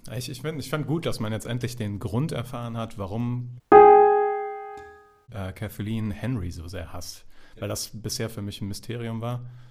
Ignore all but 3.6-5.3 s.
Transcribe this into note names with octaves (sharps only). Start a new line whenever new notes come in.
G#4 G5